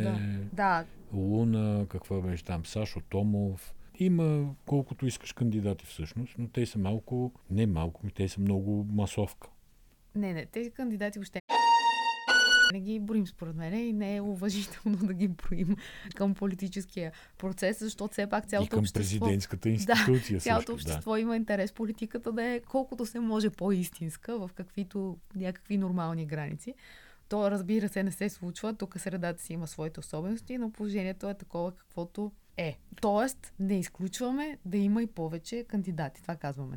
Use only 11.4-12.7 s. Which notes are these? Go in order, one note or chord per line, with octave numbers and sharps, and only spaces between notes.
A#5
F#6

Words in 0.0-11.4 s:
да... Да, Луна, каква беше там, Сашо Томов. Има колкото искаш кандидати всъщност, но те са малко, не малко, те са много масовка. Не, не, тези кандидати въобще